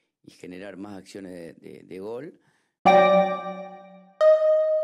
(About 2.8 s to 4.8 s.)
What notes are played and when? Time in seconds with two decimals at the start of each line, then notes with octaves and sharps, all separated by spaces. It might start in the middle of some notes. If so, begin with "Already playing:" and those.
2.85 F#3 D5 G5 D6 A#6
4.21 D#5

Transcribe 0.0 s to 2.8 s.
generar más acciones de, gol,